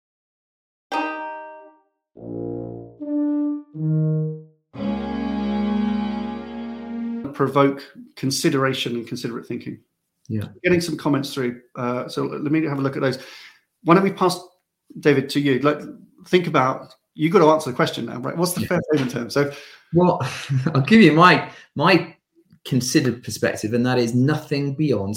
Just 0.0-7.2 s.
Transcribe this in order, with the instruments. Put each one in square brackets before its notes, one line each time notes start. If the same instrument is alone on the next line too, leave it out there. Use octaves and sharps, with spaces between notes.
[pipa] D#4 G4
[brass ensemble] A#1
D4
D#3
[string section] C#2 C#4 [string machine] A#3